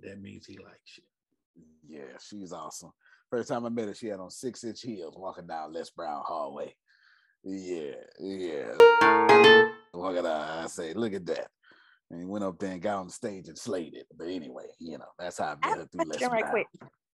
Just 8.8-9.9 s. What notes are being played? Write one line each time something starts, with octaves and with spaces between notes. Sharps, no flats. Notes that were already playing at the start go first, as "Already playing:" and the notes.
Already playing: A#4
A2
A#2 G#4
A4